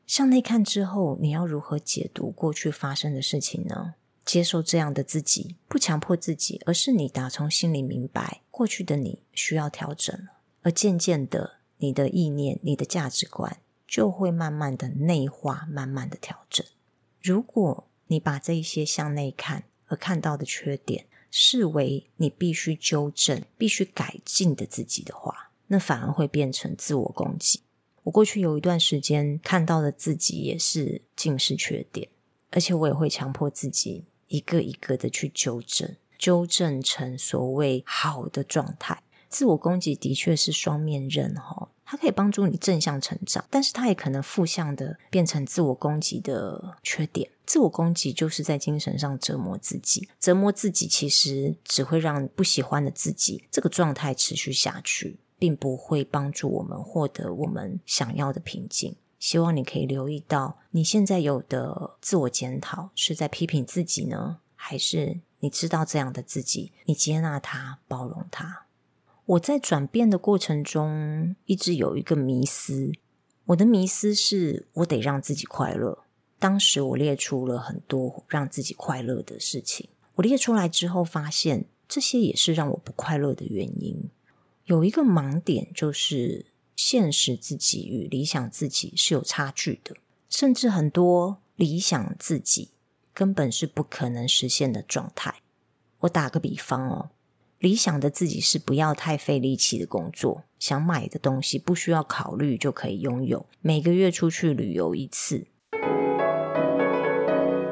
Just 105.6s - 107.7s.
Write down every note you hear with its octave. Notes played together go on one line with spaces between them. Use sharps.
A4
F#2 D#3 F#3 G#4 B4
C#5 E5
F#2 D#3 F#3 B4 D#5
A4 C#5
B4
A4 C#5
F#2 D#3 F#3 B4 D#5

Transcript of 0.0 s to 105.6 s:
向内看之后，你要如何解读过去发生的事情呢？接受这样的自己，不强迫自己，而是你打从心里明白，过去的你需要调整了。而渐渐的，你的意念、你的价值观就会慢慢的内化，慢慢的调整。如果你把这一些向内看而看到的缺点视为你必须纠正、必须改进的自己的话，那反而会变成自我攻击。我过去有一段时间看到的自己也是尽是缺点，而且我也会强迫自己一个一个的去纠正，纠正成所谓好的状态。自我攻击的确是双面刃，哈。它可以帮助你正向成长，但是它也可能负向的变成自我攻击的缺点。自我攻击就是在精神上折磨自己，折磨自己其实只会让不喜欢的自己这个状态持续下去，并不会帮助我们获得我们想要的平静。希望你可以留意到，你现在有的自我检讨是在批评自己呢，还是你知道这样的自己，你接纳他，包容他？我在转变的过程中，一直有一个迷思。我的迷思是我得让自己快乐。当时我列出了很多让自己快乐的事情。我列出来之后，发现这些也是让我不快乐的原因。有一个盲点，就是现实自己与理想自己是有差距的。甚至很多理想自己根本是不可能实现的状态。我打个比方哦，理想的自己是不要太费力气的工作，想买的东西不需要考虑就可以拥有，每个月出去旅游一次。